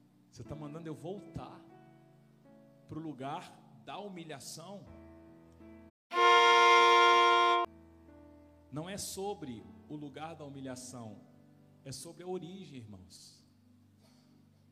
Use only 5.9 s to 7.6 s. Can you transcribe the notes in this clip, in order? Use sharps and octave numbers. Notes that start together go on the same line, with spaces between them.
F4 A#4